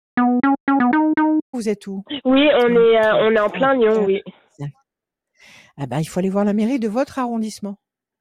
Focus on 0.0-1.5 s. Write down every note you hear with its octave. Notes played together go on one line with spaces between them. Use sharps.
B3
C#4
C#4
B3
D#4
D#4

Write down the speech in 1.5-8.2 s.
Vous êtes où? Oui, on est, deux, on est en plein Lyon, oui. Ah ben, il faut aller voir la mairie de votre arrondissement.